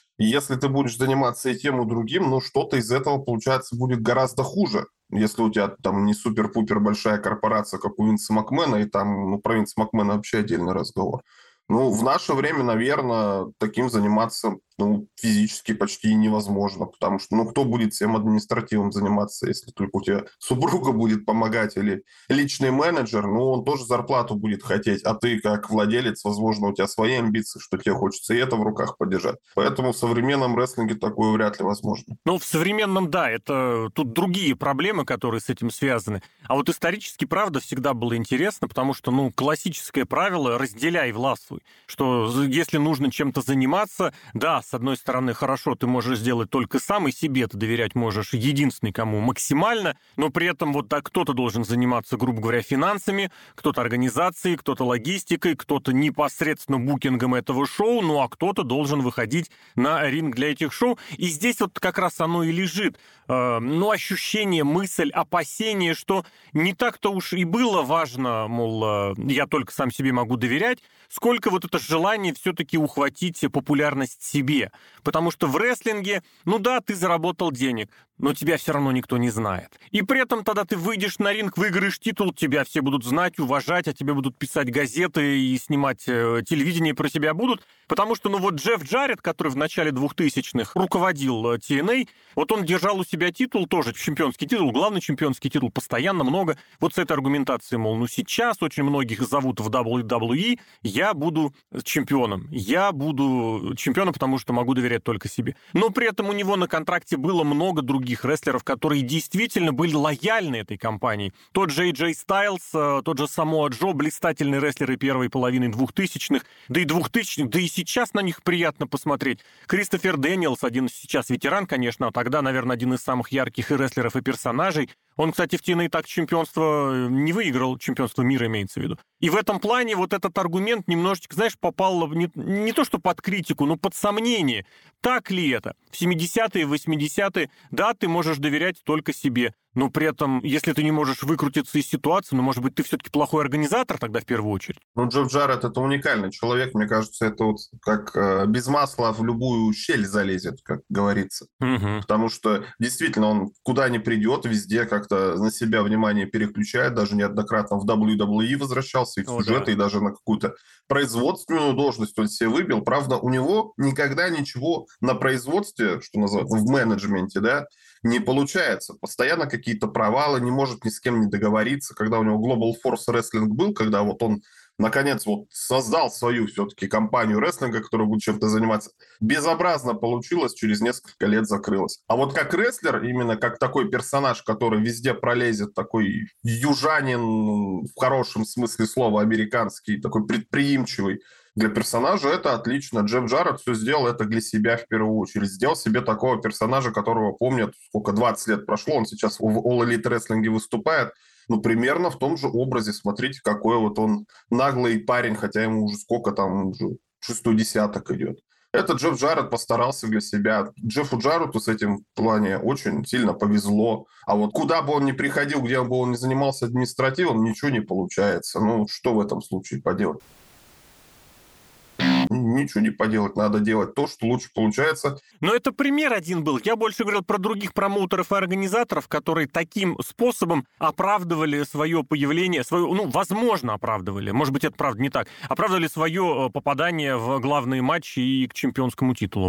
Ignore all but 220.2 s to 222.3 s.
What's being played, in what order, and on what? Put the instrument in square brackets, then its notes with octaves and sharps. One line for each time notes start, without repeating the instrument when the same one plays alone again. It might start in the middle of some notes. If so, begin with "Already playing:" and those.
[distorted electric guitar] C2 [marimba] F#3 C4